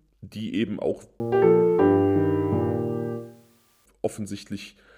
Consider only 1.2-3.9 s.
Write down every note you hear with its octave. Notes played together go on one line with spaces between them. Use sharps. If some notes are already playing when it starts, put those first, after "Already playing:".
Already playing: A#2
G4
F3 A4
G2 G4
D#3
A#2